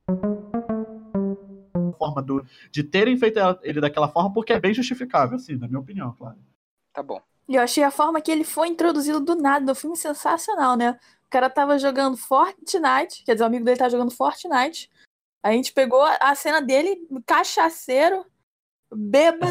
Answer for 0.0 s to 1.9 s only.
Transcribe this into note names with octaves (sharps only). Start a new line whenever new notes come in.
F#3
G#3
A#3
A3
G3
F3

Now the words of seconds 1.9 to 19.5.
forma, do, de terem feito ele daquela forma, porque é bem justificável, assim, na minha opinião, claro. Tá bom. E eu achei a forma que ele foi introduzido do nada no filme sensacional, né? O cara tava jogando Fortnite, quer dizer, o amigo dele tava jogando Fortnite. A gente pegou a cena dele, cachaceiro, bêbado.